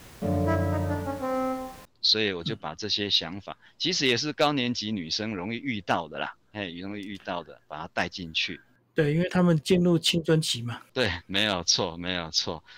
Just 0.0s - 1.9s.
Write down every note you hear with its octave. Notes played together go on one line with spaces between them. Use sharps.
F#2 D3 F3 A3
E4
D#4
D4
C#4
C4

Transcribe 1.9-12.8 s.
所以我就把这些想法，其实也是高年级女生容易遇到的啦，哎，容易遇到的，把它带进去。对，因为他们进入青春期嘛。对，没有错，没有错。